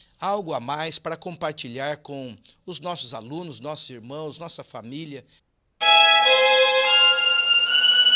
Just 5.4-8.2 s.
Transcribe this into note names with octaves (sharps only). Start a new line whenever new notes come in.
E5 G#5
C5 G#5
F6
F#6